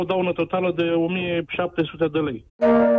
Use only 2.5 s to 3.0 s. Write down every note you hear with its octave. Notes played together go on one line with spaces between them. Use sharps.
A#3 D#5
D5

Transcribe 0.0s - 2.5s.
O daună totală de 1700 de lei.